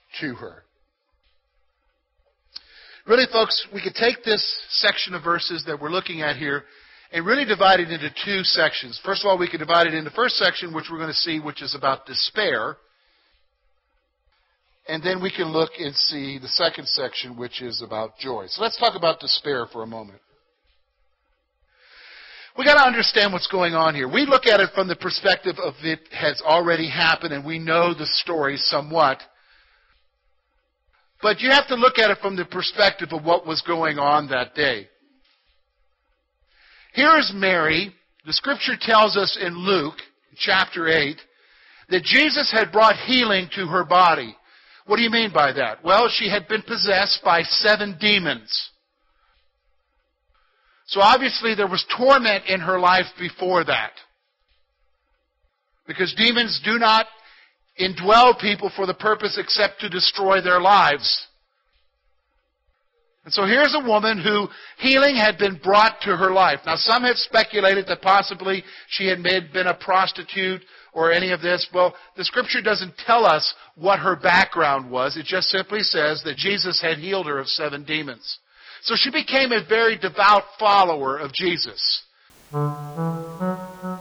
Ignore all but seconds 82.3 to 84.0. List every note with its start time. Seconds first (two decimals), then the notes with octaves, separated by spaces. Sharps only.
82.53 D3
82.96 E3
83.40 F#3
83.82 F#3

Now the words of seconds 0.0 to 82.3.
to her. Really, folks, we could take this section of verses that we're looking at here and really divide it into two sections. First of all, we could divide it into the first section, which we're going to see, which is about despair. And then we can look and see the second section, which is about joy. So let's talk about despair for a moment. We got to understand what's going on here. We look at it from the perspective of it has already happened and we know the story somewhat. But you have to look at it from the perspective of what was going on that day. Here is Mary. The scripture tells us in Luke chapter 8 that Jesus had brought healing to her body. What do you mean by that? Well, she had been possessed by seven demons. So obviously there was torment in her life before that. Because demons do not indwell people for the purpose except to destroy their lives. And so here's a woman who healing had been brought to her life. Now some have speculated that possibly she had been a prostitute or any of this. Well, the scripture doesn't tell us what her background was. It just simply says that Jesus had healed her of seven demons. So she became a very devout follower of Jesus.